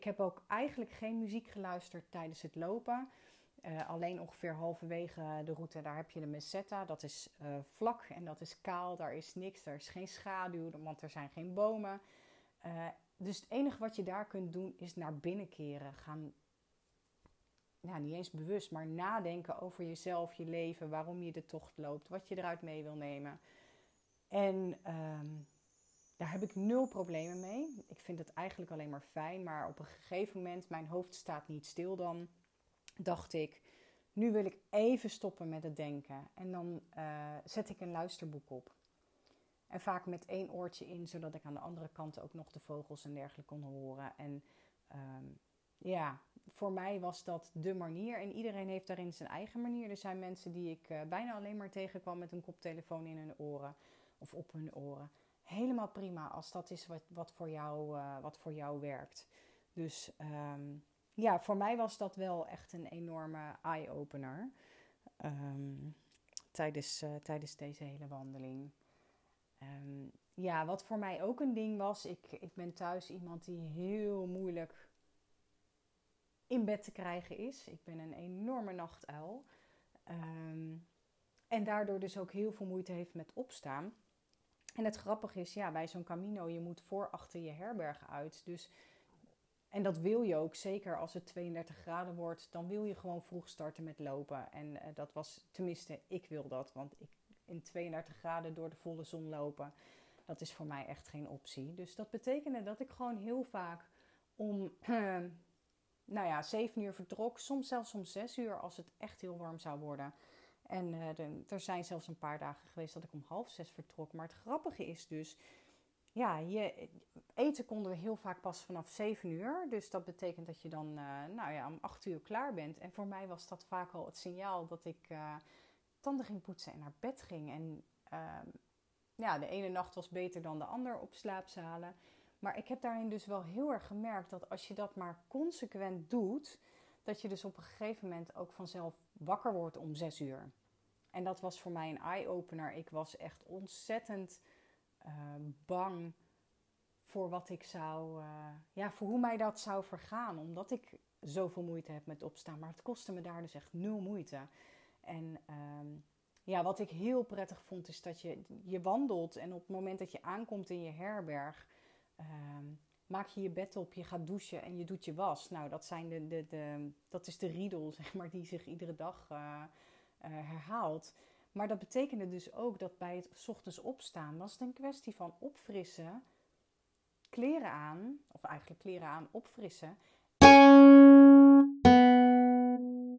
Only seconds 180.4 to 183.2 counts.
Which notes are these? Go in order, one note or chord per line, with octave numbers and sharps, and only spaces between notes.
C#4 C#5 G#5
B3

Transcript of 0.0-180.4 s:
heb ook eigenlijk geen muziek geluisterd tijdens het lopen. Uh, alleen ongeveer halverwege de route, daar heb je de Meseta. Dat is vlak en dat is kaal. Daar is niks, er is geen schaduw, want er zijn geen bomen. Dus het enige wat je daar kunt doen is naar binnen keren. Gaan, ja, niet eens bewust, maar nadenken over jezelf, je leven, waarom je de tocht loopt, wat je eruit mee wil nemen. En um, daar heb ik nul problemen mee. Ik vind het eigenlijk alleen maar fijn. Maar op een gegeven moment, mijn hoofd staat niet stil dan, dacht ik, nu wil ik even stoppen met het denken. En dan uh, zet ik een luisterboek op. En vaak met één oortje in, zodat ik aan de andere kant ook nog de vogels en dergelijke kon horen. En ehm, ja, voor mij was dat de manier. En iedereen heeft daarin zijn eigen manier. Er zijn mensen die ik uh, bijna alleen maar tegenkwam met een koptelefoon in hun oren of op hun oren. Helemaal prima als dat is wat, wat, voor, jou, uh, wat voor jou werkt. Dus um, ja, voor mij was dat wel echt een enorme eye-opener. Um, tijdens, uh, tijdens deze hele wandeling. Um, ja, wat voor mij ook een ding was, ik, ik ben thuis iemand die heel moeilijk in bed te krijgen is. Ik ben een enorme nachtuil. Um, en daardoor dus ook heel veel moeite heeft met opstaan. En het grappige is, ja, bij zo'n Camino, je moet voor achter je herberg uit. Dus, en dat wil je ook, zeker als het 32 graden wordt, dan wil je gewoon vroeg starten met lopen. En uh, dat was, tenminste, ik wil dat, want ik, in 32 graden door de volle zon lopen, dat is voor mij echt geen optie. Dus dat betekende dat ik gewoon heel vaak om, nou ja, 7 uur vertrok, soms zelfs om 6 uur als het echt heel warm zou worden. En de, er zijn zelfs een paar dagen geweest dat ik om half zes vertrok. Maar het grappige is dus, ja, je, eten konden we heel vaak pas vanaf zeven uur. Dus dat betekent dat je dan, uh, nou ja, om acht uur klaar bent. En voor mij was dat vaak al het signaal dat ik uh, tanden ging poetsen en naar bed ging. En ehm, ja, de ene nacht was beter dan de ander op slaapzalen. Maar ik heb daarin dus wel heel erg gemerkt dat als je dat maar consequent doet, dat je dus op een gegeven moment ook vanzelf wakker wordt om zes uur. En dat was voor mij een eye-opener. Ik was echt ontzettend uh, bang voor wat ik zou, uh, ja, voor hoe mij dat zou vergaan. Omdat ik zoveel moeite heb met opstaan. Maar het kostte me daar dus echt nul moeite. En um, ja, wat ik heel prettig vond is dat je, je wandelt en op het moment dat je aankomt in je herberg, um, maak je je bed op, je gaat douchen en je doet je was. Nou, dat, zijn de, de, de, dat is de riedel, zeg maar, die zich iedere dag uh, uh, herhaalt. Maar dat betekende dus ook dat bij het ochtends opstaan was het een kwestie van opfrissen, kleren aan, of eigenlijk kleren aan, opfrissen